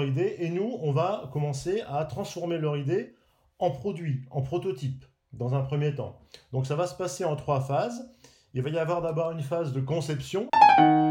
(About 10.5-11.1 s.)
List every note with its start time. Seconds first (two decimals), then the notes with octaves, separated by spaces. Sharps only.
10.53 A5
10.61 G#5
10.69 G5
10.78 D#3 F#5